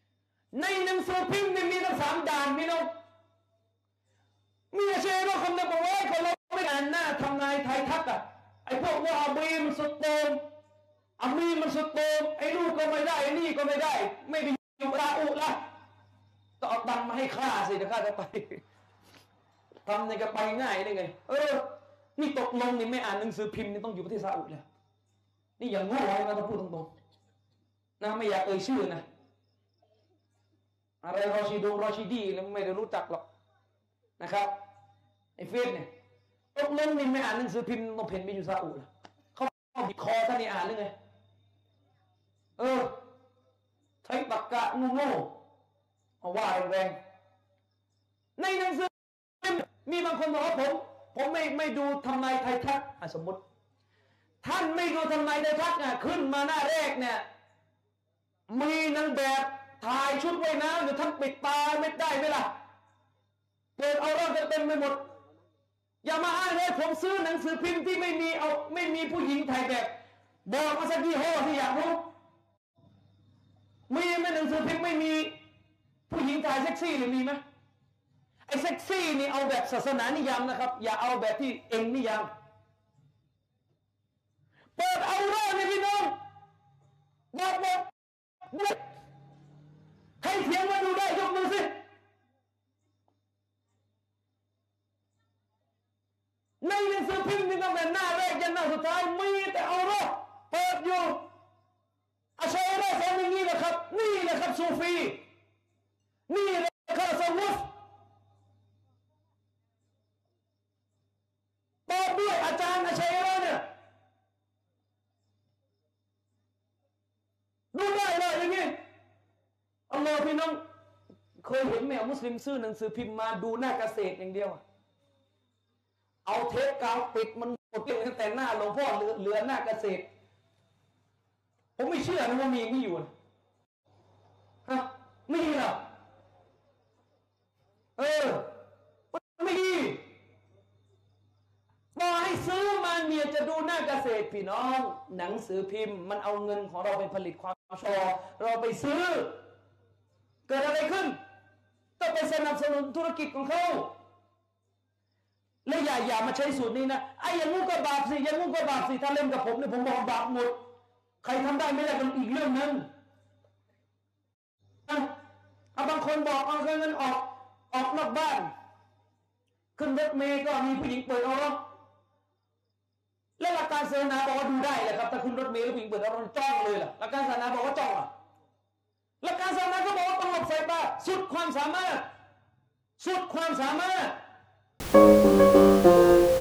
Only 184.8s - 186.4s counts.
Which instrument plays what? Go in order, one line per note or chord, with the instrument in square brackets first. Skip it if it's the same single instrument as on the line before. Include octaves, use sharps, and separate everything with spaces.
[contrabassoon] G#2 [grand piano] C#5
[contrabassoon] G2
[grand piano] C#5
[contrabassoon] G2
[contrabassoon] F3 [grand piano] C5
[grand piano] A#4
C5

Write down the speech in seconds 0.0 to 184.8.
ในหนังสือพิมพ์เนี่ยมีทั้งสามด่านพี่น้องมีอาเชโรคนเดียวบอกว่าคนเราไม่อ่านหน้าทำนายไทยทักอะไอ้พวกว่าอาบีมันสุดโต่งอามีมันสุดโต่งไอ้ลูกก็ไม่ได้ไอ้นี่ก็ไม่ได้ไม่ไปอยู่ราอุละต้องเอาตังค์มาให้ข้าสิเดี๋ยวข้าจะไปทำในกระไปง่ายได้ไง เออนี่ตกลงนี่ไม่อ่านหนังสือพิมพ์นี่ต้องอยู่ประเทศซาอุเลยนี่อย่างโง่เลยนะต้องพูดตรงๆนะไม่อยากเอ่ยชื่อนะอะไรรอชิดูรอชิดีแล้วไม่ได้รู้จักหรอกนะครับไอ้เฟสเนี่ยตกลงนี่ไม่อ่านหนังสือพิมพ์ต้องเพ่นไปอยู่ซาอุนะเขาเอาบิดคอท่านนี่อ่านหรือไงเออใช้ตรกกะโง่ๆเอาว่าแรงๆในหนังสือมีบางคนบอกว่าผมผมไม่ไม่ดูทำนายไทยทักสมมติท่านไม่ดูทำนายไทยทักอะขึ้นมาหน้าแรกเนี่ยมีนางแบบถ่ายชุดว่ายน้ำหรือท่านปิดตาไม่ได้ไหมล่ะเปิดเอาเรื่องเต็มไปหมดอย่ามาอ้างเลยผมซื้อหนังสือพิมพ์ที่ไม่มีเอาไม่มีผู้หญิงถ่ายแบบบอกมาสักยี่ห้อที่อยากรู้มีไหมหนังสือพิมพ์ไม่มีผู้หญิงถ่ายเซ็กซี่หรือมีไหมไอ้เซ็กซี่นี่เอาแบบศาสนานิยามนะครับ อย่าเอาแบบที่เองนิยามเปิดเอาเรื่องนี่พี่น้องบอกบอกบอกใครเถียงมาดูได้ยกมือสิในหนังสือพิมพ์นี่ตั้งแต่หน้าแรกยันหน้าสุดท้ายมีแต่เอาเรื่องเปิดอยู่อาชัยเราสอนอย่างนี้นะครับ นี่แหละครับซูฟีนี่แหละครับสมุสตอบด้วยอาจารย์อาชัยเราเนี่ยดูได้เลยอย่างนี้อัลลอฮ์พี่น้องเค ยเห็นไหมอะมุสลิมซื้อหนังสือพิมพ์มาดูหน้าเกษตรอย่างเดียวเอาเทปกาวปิดมันหมดเลยตั้งแต่หน้าหลวงพ่อเหลือหน้าเกษตรผมไม่เชื่อนะว่ามีมีอยู่นะฮะไม่มีหรอเออไม่มีบอกให้ซื้อมาเนี่ยจะดูหน้าเกษตรพี่น้องหนังสือพิมพ์ มันเอาเงินของเราไปผลิตความชอเราไปซื้อเกิดอะไรขึ้นต้องไปสนับสนุนธุรกิจของเขาแล้วอย่าอย่ามาใช้สูตรนี้นะไอ้อยังงู้ก็บาปสิอยังงู้ก็บาปสิถ้าเล่นกับผมเนี่ยผมบอกบาปหมดใครทำได้ไม่ได้เป็นอีกเรื่องหนึงอะเอาบางคนบอกเอาเงินออกออกนอกบ้านขึ้นรถเมย์ก็มีผู้หญิงเปิดเอารถแล้วหลักการศาสนาบอกว่าดูได้แหละครับถ้าขึ้นรถเมล์แล้วผู้หญิงเปิดเอารถจ้องเลยล่ะหลักการศาสนาบอกว่าจ้องอะหลักการศาสนาก็บอกว่าต้องหลบสายตาสุดความสามารถสุดความสามารถ